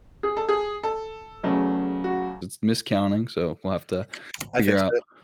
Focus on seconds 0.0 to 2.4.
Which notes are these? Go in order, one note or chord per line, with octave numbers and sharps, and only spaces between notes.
G#4
A4
G#4
A4
E2 C#3 F#3 A3
F#4